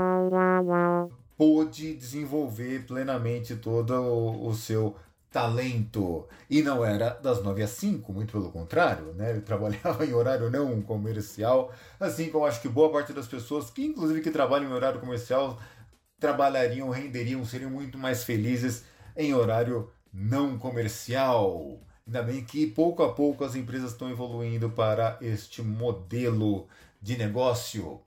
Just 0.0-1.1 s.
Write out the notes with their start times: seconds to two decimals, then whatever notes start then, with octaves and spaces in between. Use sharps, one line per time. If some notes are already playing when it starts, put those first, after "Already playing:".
Already playing: F#3
0.31 F#3
0.66 F3